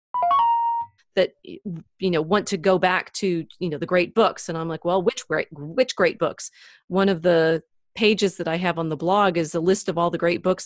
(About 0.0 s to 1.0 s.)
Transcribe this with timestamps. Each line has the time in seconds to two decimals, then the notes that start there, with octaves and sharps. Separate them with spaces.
0.14 B5
0.23 F5
0.31 C#6
0.39 A#5